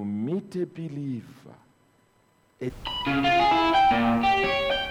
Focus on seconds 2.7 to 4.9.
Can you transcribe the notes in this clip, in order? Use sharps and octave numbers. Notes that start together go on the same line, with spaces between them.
B5
C#3
F4
G#4
E4
G5
A#2
G4
C#5
G5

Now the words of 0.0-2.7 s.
meet a believer, a